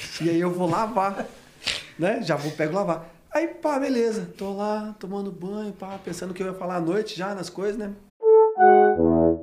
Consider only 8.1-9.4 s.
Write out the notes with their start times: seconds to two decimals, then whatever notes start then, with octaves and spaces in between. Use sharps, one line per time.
8.23 A4
8.58 G#3 F#4 F#5
8.96 E2